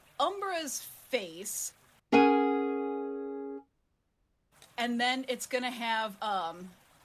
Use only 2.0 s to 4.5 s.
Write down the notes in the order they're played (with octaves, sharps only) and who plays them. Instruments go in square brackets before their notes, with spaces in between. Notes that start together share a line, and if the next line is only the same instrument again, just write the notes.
[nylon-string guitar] C#4 G#4 A#4 F#5 G#5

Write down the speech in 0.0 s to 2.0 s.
umbra's face